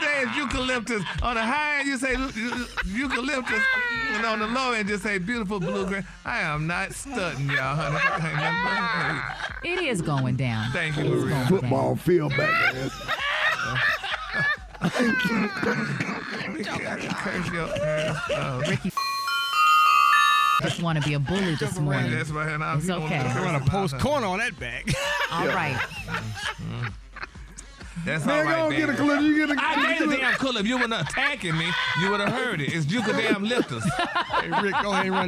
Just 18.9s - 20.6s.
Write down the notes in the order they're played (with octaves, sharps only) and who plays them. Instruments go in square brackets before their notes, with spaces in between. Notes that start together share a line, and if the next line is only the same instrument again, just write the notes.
[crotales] C#6
F6
D#6
G7
D6
A6